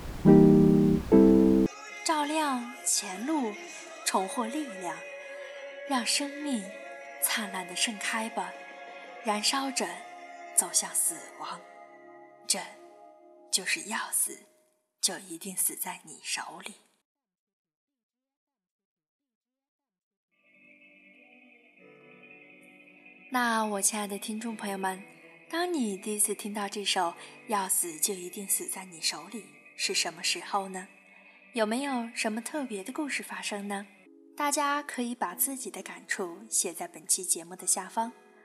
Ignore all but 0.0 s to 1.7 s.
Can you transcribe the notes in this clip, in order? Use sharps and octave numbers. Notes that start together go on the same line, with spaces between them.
E3 G3 A#3 D#4 G4
G3 C4 E4 A4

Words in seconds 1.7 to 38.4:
照亮前路，重获力量，让生命灿烂的盛开吧，燃烧着走向死亡，这就是要死，就一定死在你手里。那我亲爱的听众朋友们，当你第一次听到这首《要死就一定死在你手里》是什么时候呢？有没有什么特别的故事发生呢？大家可以把自己的感触写在本期节目的下方，